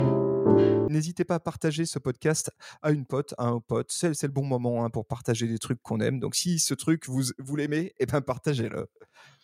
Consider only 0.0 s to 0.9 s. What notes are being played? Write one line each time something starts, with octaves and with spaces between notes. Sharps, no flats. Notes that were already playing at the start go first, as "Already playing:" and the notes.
Already playing: C3 F3 G#3 C#4 E4
A2 F3 A3 D4 G4